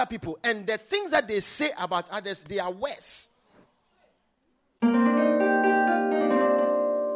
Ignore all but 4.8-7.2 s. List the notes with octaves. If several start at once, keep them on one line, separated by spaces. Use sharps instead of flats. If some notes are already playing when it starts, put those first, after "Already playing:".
A#3
C4
D4
D#4
G4
G4
F4
D#4
D4
C4
D4
D4